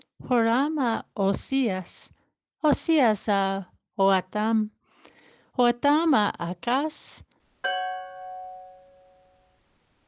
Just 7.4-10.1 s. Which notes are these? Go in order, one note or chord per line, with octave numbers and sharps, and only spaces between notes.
C#5 F#5 G6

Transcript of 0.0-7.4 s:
Joram a Osías, Osías a Joatam, Joatam a Acaz,